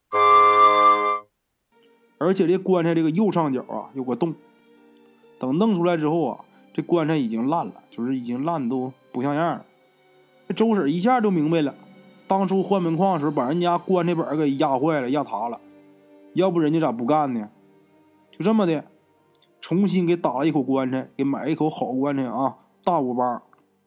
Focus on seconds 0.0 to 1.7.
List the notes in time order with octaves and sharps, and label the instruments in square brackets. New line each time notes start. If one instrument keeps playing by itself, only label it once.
[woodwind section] G#2 C6 D6